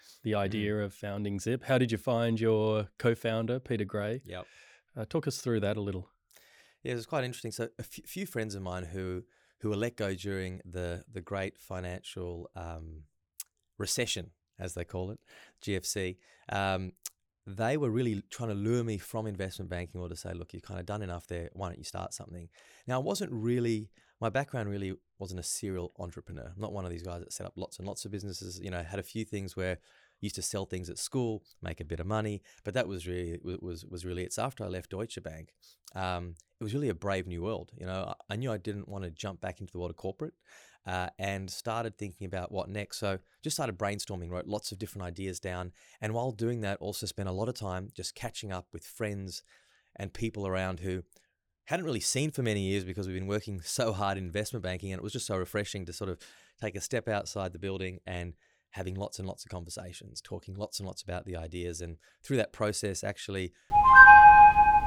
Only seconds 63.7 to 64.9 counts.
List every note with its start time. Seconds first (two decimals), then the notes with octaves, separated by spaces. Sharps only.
63.72 G#5
63.83 C6
63.94 G6
64.06 G#5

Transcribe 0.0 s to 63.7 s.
the mm. idea mm. of founding Zip? How did you find your co-founder Peter Gray? Yep. Uh, talk us through that a little. Yeah, it was quite interesting. So a f- few friends of mine who who were let go during the the great financial um, recession, as they call it, GFC. Um, they were really trying to lure me from investment banking or to say, look, you've kind of done enough there. Why don't you start something? Now, I wasn't really, my background really wasn't a serial entrepreneur. I'm not one of these guys that set up lots and lots of businesses. You know, had a few things where used to sell things at school, make a bit of money, but that was really was was really it's after I left Deutsche Bank. Um, it was really a brave new world. You know, I knew I didn't want to jump back into the world of corporate, uh, and started thinking about what next. So just started brainstorming, wrote lots of different ideas down, and while doing that, also spent a lot of time just catching up with friends and people around who hadn't really seen for many years because we've been working so hard in investment banking and it was just so refreshing to sort of take a step outside the building and having lots and lots of conversations, talking lots and lots about the ideas. And through that process, actually